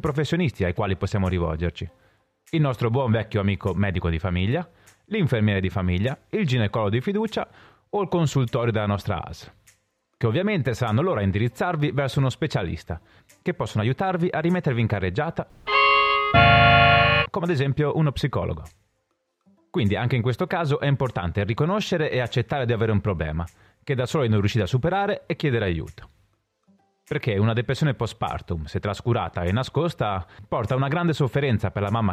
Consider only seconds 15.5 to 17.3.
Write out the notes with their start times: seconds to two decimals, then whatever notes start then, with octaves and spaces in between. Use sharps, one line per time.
15.67 G#4 C#5 C6
16.34 D#2 G#2 C3 D#3 C#5 D5 F5 G#5